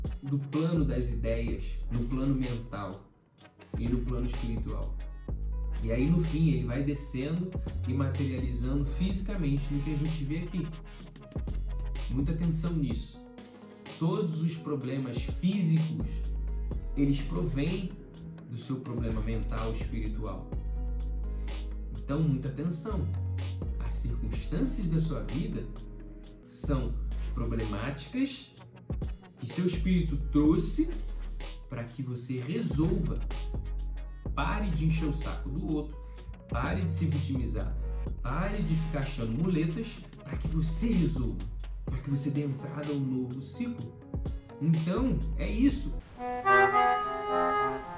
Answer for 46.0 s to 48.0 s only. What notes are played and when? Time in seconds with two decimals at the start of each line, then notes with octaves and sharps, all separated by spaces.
46.18 B3
46.45 B2 G4
46.72 B3 G#4
46.99 C3
47.28 F3 G#3 C4
47.55 C3
47.82 F3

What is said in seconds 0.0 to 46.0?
do plano das ideias, no plano mental e no plano espiritual. E aí no fim ele vai descendo e materializando fisicamente no que a gente vê aqui. Muita atenção nisso. Todos os problemas físicos eles provêm do seu problema mental espiritual. Então, muita atenção. As circunstâncias da sua vida são problemáticas que seu espírito trouxe para que você resolva. Pare de encher o saco do outro, pare de se vitimizar, pare de ficar achando muletas para que você resolva, para que você dê entrada a um novo ciclo. Então, é isso.